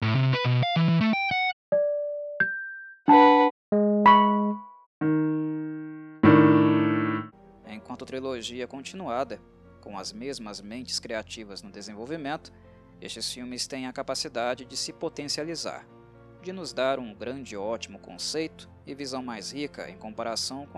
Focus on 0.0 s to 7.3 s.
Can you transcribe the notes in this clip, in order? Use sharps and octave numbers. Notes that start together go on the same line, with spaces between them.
A2
C3
B4
B2
F5
E3
E3
A3
G5
F#5
D5
G6
D4 B4 F#5 A5
G#3
B5 C#6
D#3
A2 D#3 D4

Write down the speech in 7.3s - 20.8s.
Enquanto trilogia continuada, com as mesmas mentes criativas no desenvolvimento, estes filmes têm a capacidade de se potencializar, de nos dar um grande e ótimo conceito e visão mais rica em comparação com